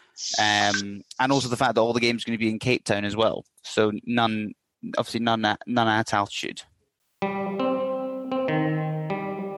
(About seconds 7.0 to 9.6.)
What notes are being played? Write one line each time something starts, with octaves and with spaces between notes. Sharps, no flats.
G3
C4
C4
D#3
G3